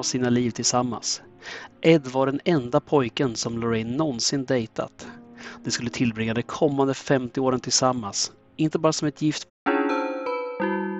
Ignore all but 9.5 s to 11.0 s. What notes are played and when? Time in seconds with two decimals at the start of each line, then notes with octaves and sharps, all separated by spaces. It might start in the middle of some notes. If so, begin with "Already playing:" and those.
9.66 C#4 D4 E4 F4 G#4 C#5
9.89 C5 A5 E6
10.26 B4 B5
10.60 G3 E4 F#4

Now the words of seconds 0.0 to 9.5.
sina liv tillsammans. Ed var den enda pojken som Lorraine någonsin dejtat. De skulle tillbringa de kommande 50 åren tillsammans, inte bara som ett gift